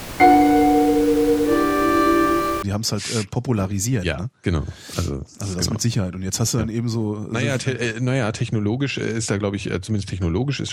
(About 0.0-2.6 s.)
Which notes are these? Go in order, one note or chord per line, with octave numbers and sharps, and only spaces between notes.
D4 F4 A#4 B4 F#5 C7
E4 G4 D5